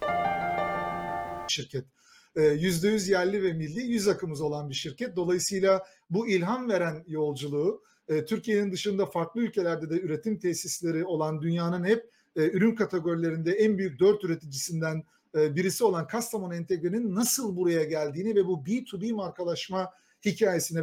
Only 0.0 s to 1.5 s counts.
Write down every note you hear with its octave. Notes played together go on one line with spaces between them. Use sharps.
D5
F2 F5
F2 G5
F3 F5
F3 D5
F3
F2
F3
F3